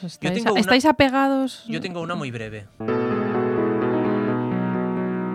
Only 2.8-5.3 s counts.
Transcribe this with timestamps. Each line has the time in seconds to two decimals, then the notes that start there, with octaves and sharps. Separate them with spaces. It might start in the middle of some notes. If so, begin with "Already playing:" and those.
Already playing: A2
2.88 B2 A4
3.11 G#3 G#4
3.34 B2 F#4
3.58 G#3 E4
3.82 B2
3.93 D#4
4.05 G#3
4.28 B2
4.51 F#3
4.74 B2
4.97 F#3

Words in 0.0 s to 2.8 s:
¿Estáis, tengo una- ¿estáis apegados? yo tengo una muy breve.